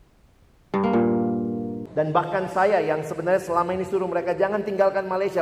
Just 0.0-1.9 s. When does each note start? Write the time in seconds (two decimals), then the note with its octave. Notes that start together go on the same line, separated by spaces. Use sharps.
0.74 G2
0.83 A#3
0.93 A#2